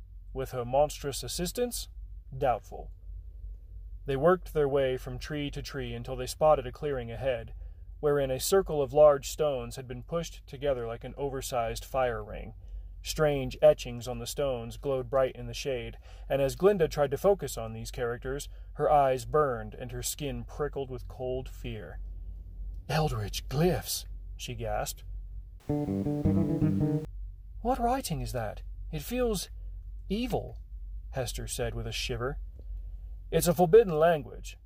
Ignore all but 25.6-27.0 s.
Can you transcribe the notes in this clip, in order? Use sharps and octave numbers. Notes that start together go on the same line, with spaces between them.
D3
G2
D3
G2 D#3
E3
D3
E3
G2 D#3
D3 D#3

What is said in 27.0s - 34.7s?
What writing is that? It feels evil, Hester said with a shiver. It's a forbidden language.